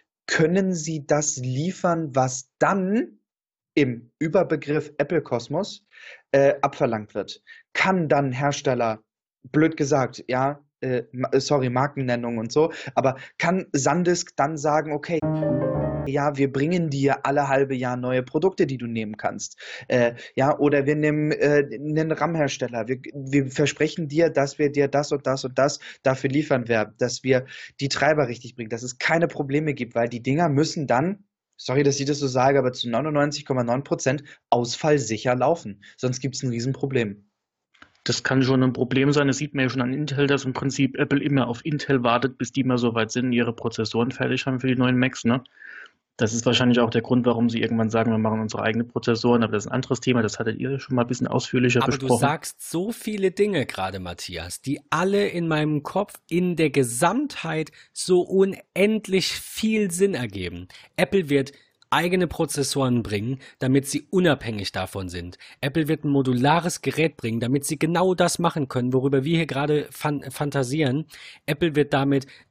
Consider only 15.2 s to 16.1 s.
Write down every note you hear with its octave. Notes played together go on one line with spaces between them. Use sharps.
D#3 D#5
D5
C3
C5
D2
D#5